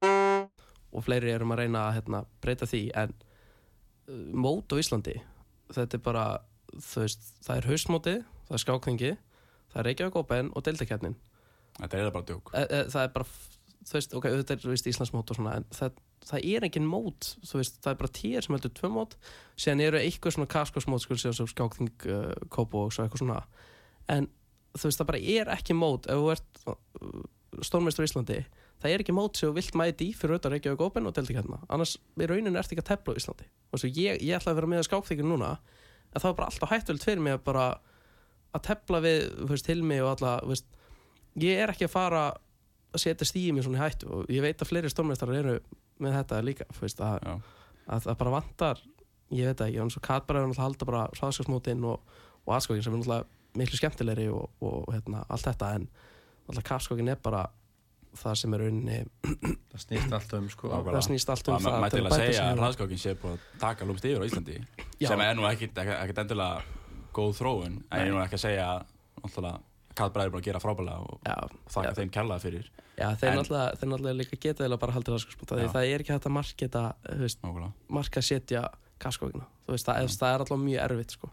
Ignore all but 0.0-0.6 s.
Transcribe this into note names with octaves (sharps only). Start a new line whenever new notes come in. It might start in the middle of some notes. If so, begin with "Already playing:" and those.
G3